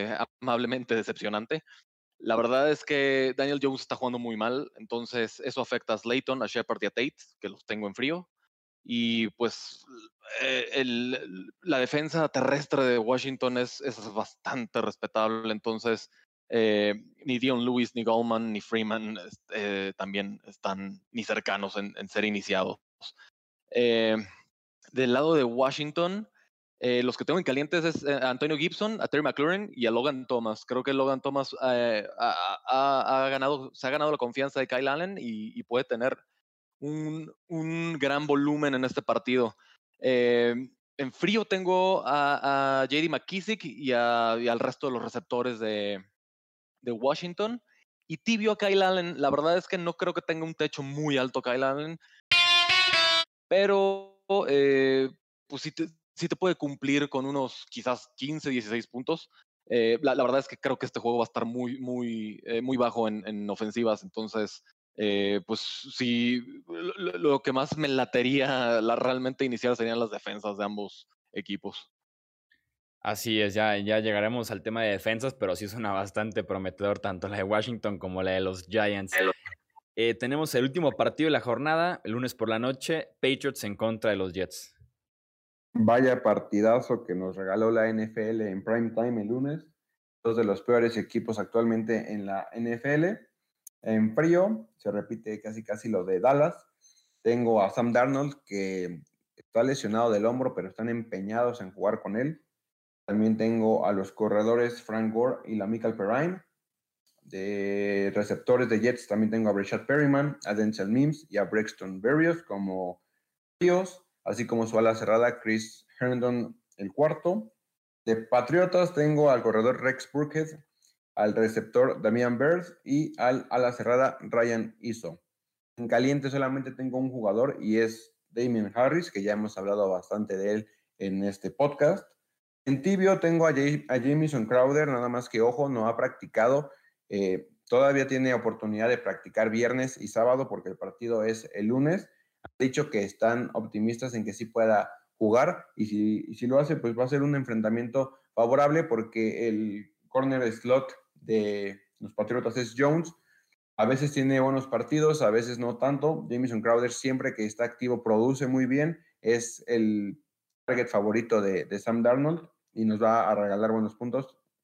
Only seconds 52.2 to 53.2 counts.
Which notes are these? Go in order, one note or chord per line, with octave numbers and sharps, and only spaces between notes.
F4
F#4
E4